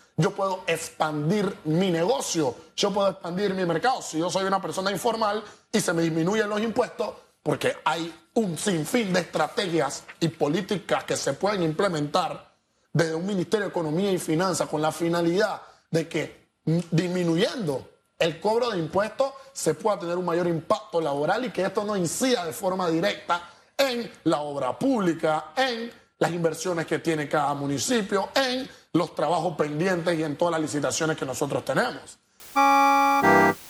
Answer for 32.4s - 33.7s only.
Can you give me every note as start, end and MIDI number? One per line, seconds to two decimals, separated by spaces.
32.56 33.20 61
32.56 33.20 86
33.22 33.50 43
33.22 33.50 52
33.22 33.50 58
33.22 33.50 67